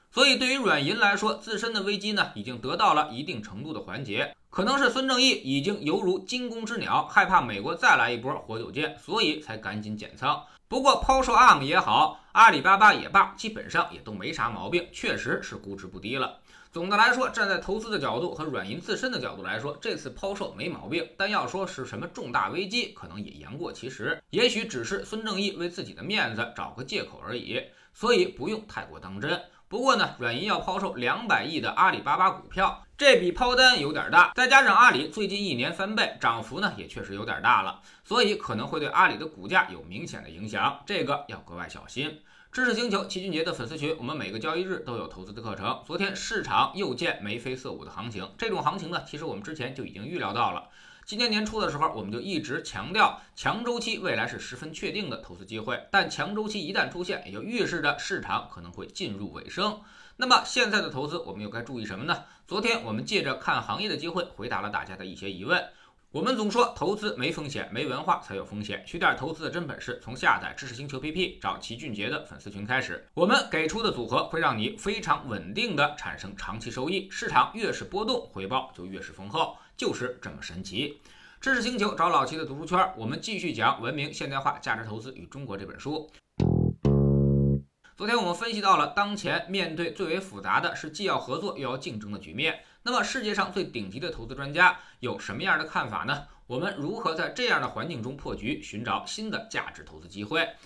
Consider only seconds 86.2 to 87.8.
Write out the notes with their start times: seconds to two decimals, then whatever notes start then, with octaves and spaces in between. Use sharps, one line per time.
86.40 E1
86.85 C#2